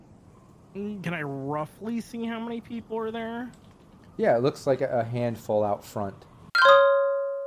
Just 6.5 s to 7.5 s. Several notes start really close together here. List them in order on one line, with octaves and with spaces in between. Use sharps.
F6 G6 C6 C#5 D#6